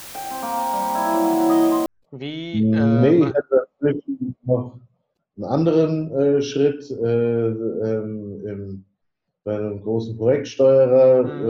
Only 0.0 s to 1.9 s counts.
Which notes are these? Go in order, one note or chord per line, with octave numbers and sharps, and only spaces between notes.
G5
C4
A#3
G3
E4
F#3
E3
D#5
C6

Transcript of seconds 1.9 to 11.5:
Wie, ähm, nee, ich hatte noch einen anderen äh, Schritt äh, ähm, im, bei einem großen Projektsteuerer, mhm.